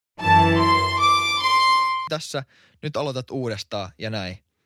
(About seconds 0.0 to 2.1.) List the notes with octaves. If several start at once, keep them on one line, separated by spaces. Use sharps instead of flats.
F#2 E3 A5
C6
D6
C6